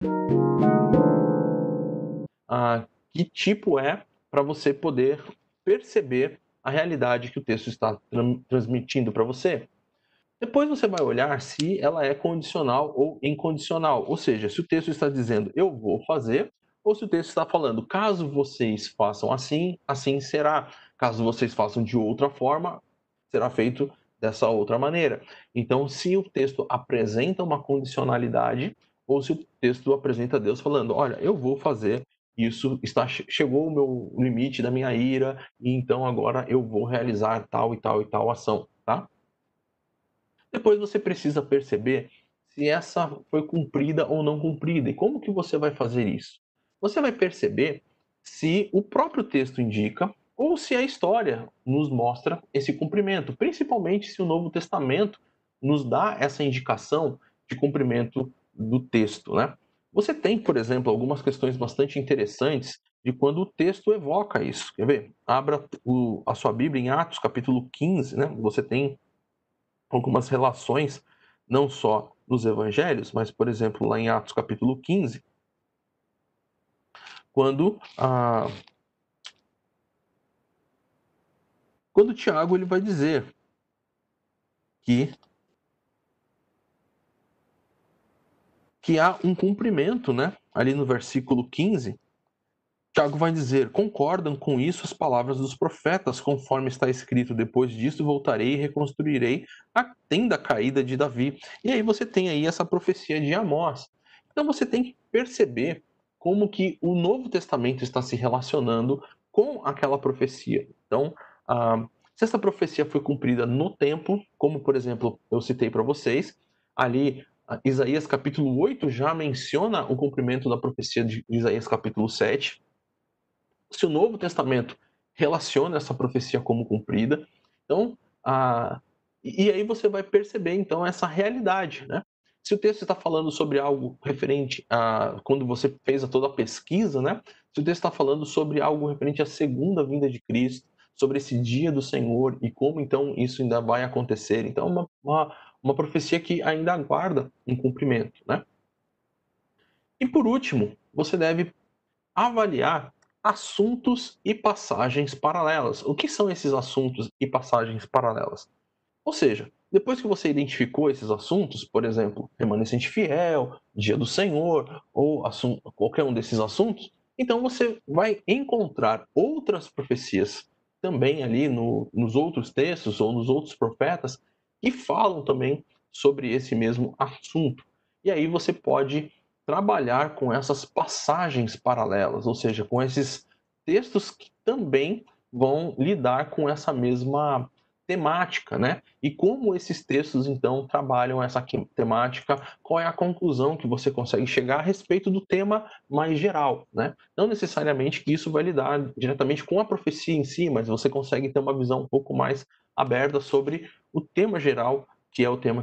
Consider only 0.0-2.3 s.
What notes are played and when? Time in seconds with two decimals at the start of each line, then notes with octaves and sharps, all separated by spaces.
0.01 F#3 D#4 A#4
0.29 C#3 A#3 F4 G#4
0.58 D#3 G#3 A3 D#4 D#5 F#5
0.93 E3 C#4 D4 A4 B4 C5